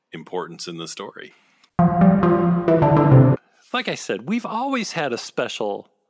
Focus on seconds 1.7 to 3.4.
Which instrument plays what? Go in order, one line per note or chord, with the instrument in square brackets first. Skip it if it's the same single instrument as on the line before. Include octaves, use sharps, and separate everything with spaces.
[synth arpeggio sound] F3
G3
F3
E3
D3
D3
C3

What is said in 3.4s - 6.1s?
Like I said, we've always had a special